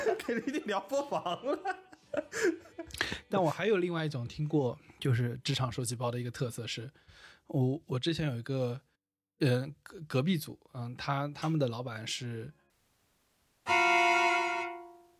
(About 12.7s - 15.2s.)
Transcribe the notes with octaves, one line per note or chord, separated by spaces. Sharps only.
F4 F#4 F5 A#5 B5